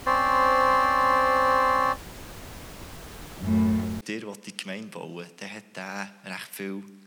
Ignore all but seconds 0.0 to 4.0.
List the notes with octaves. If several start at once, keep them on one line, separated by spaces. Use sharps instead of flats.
C4 C#4 C5 D5
F#2 A2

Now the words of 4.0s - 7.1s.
dir will ich die Gemeinde bauen, dann hat er recht viel